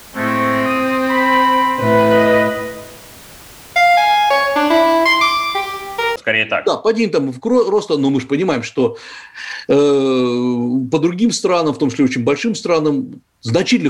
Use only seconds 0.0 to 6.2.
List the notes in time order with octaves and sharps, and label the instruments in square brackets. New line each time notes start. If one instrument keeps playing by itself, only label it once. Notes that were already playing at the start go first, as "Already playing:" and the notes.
[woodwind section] A2 G#3 A3 [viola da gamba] C4
[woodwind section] D#6
B5
[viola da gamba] A2 B4
[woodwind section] D#5
[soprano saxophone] F5
G#5
C#5
D4
E4
C6
D6
G4
A#4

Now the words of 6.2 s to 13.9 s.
скорее так. Да, падение темпов роста, но мы же понимаем, что э, по другим странам, в том числе очень большим странам, значительно